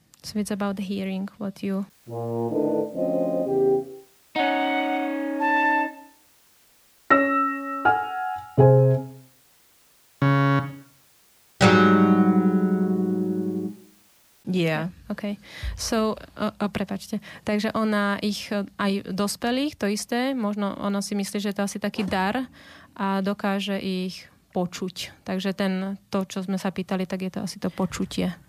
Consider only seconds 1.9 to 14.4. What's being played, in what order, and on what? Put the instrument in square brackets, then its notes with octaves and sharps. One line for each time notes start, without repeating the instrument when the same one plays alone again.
[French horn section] A#2
A2 D3 D#3 D4 B4
D2 F3 C4 C#4 D#5
E2 C#3 G4
[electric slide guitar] C#4 D#4 [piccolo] F#5
[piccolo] A5
[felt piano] C#4 C#5 E6 A#6
F#5 G#5 F6
C3 G#4 C5 G#5
[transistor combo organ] C#3
[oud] G#2 F#3 G3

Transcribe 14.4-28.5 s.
Yeah. Okay. So, uh, uh, prepačte. Takže ona ich, uh, aj dospelých, to isté, možno ona si myslí, že to asi taký dar a dokáže ich počuť. Takže ten, to, čo sme sa pýtali, tak je to asi to počutie.